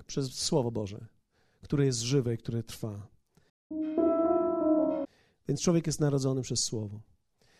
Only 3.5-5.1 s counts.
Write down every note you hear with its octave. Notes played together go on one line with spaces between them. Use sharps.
D#4
E4
F4
F4
D#4
C#4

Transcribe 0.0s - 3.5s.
Przez Słowo Boże, które jest żywe i które trwa.